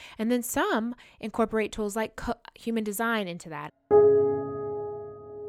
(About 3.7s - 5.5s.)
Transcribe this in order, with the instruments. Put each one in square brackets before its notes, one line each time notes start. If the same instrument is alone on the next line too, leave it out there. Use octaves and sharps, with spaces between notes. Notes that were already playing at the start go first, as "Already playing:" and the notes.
[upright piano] G#4